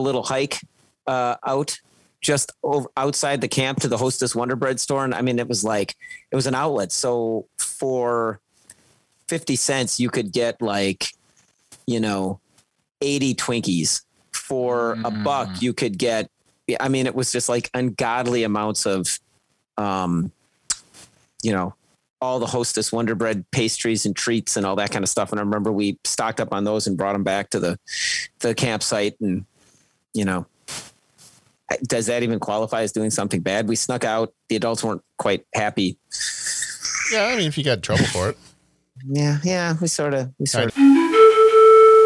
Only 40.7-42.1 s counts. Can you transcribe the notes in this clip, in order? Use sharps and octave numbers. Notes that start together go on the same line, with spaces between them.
C#4
E4
A4
A4
A4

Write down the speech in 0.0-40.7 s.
little hike uh, out just over outside the camp to the Hostess Wonder Bread store. And I mean, it was like it was an outlet. So for fifty cents, you could get like you know eighty Twinkies. For a buck, you could get. I mean, it was just like ungodly amounts of, um, you know, all the Hostess Wonder Bread pastries and treats and all that kind of stuff. And I remember we stocked up on those and brought them back to the the campsite. And you know, does that even qualify as doing something bad? We snuck out. The adults weren't quite happy. Yeah, I mean, if you got in trouble for it. Yeah, yeah, we sort of we sort